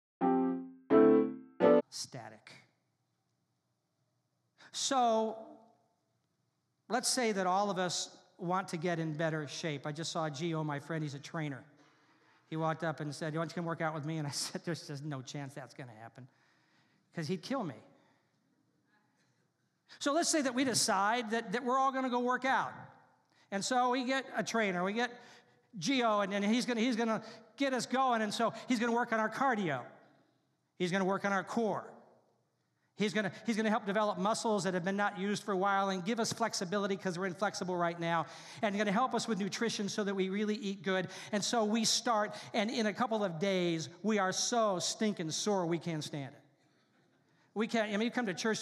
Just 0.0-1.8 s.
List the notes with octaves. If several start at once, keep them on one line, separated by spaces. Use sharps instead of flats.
F3 C4 G4
D3 A3 C4 E4
F3 B3 D4 A4